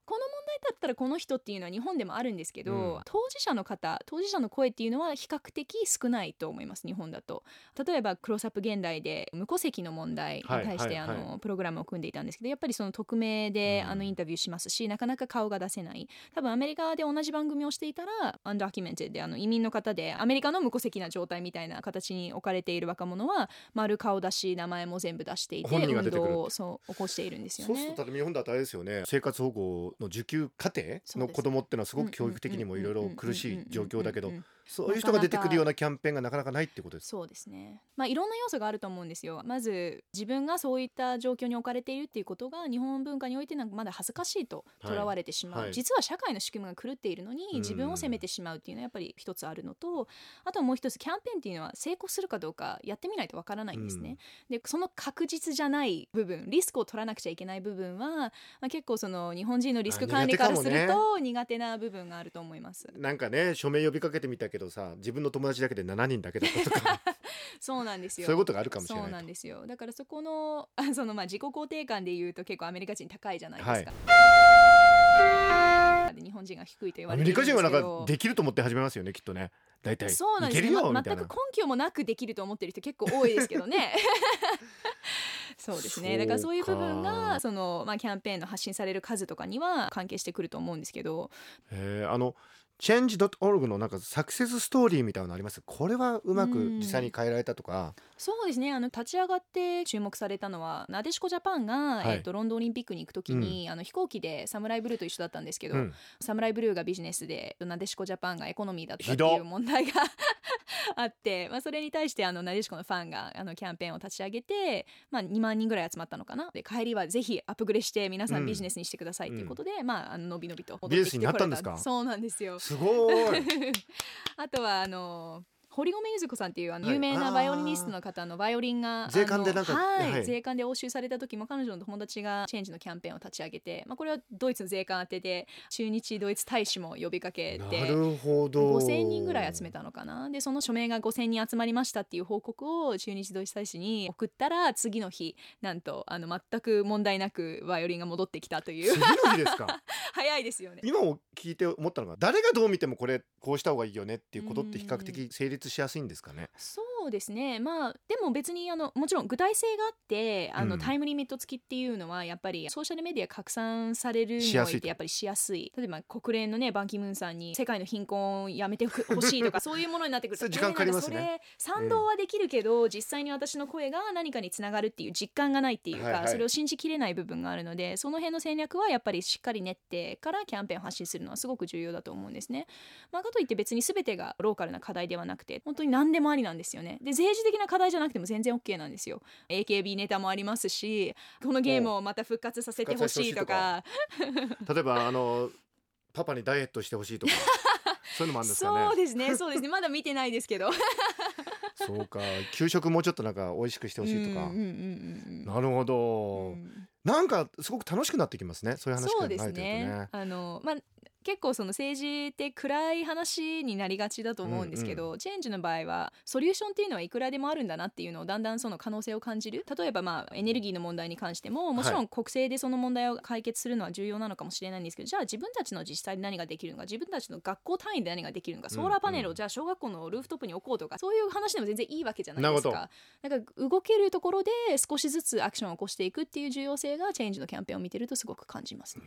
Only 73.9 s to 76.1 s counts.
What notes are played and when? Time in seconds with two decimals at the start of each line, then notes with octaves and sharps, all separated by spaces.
74.09 F5
75.15 G4
75.50 F4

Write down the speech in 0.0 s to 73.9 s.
このだっったらこの人っていうのは日本でもあるんですけど、うん。当事者の方当事者の声っていうのは比較的少ないと思います日本だと。例えばクロスアップ現代で無戸籍の問題に対して、あのプログラムを組んでいたんですけどやっぱりその匿名で、うん。あのインタビューしますしなかなか顔が出せない。多分アメリカで同じ番組をしていたらアンダーキュメンテであの移民の方でアメリカの無戸籍な状態みたいな形に置かれている若者は丸顔出し名前も全部出していて運動をそう起こしているんですよね。そうすると日本だとあれですよね。生活保護の受給家庭の子供ってのはすごく教育的にもいろいろ苦しい状況だけどそういう人が出てくるようなキャンペーンがなかなかないってことですそうですね。まあいろんな要素があると思うんですよ。まず自分がそういった状況に置かれているっていうことが日本文化においてなんかまだ恥ずかしいととらわれてしまう、はいはい実は社会の仕組みが狂っているのにうん自分を責めてしまうっていうのはやっぱり一つあるのとあとはもう一つキャンペーンっていうのは成功するかどうかやってみないとわからないんですね。でその確実じゃない部分リスクを取らなくちゃいけない部分は、まあ、結構その日本人のリスク管理からすると苦手な部分があると思います。なんかね署名呼びかけてみたけどさ自分の友達だけで7人だけだったとか そうなんですよ。そういうことがあるかもしれないそうなんですよ。だからそこのあそのまあ自己肯定感で言うと結構アメリカ人高いじゃないですか。